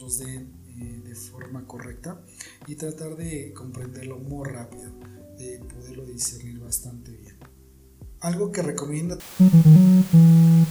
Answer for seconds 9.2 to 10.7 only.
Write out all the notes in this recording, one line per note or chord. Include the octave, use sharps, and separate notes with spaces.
F#3
E3
D#3
F#3
E3